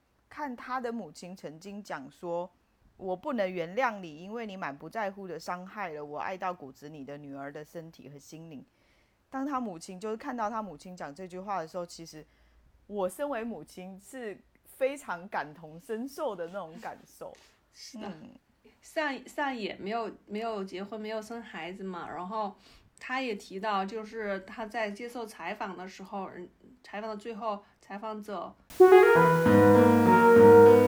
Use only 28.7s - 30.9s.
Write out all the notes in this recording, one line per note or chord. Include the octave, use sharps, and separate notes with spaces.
F#4
G#4
A#4
E3 B4
G#2
A#3
F#3 A#4
G#2
B3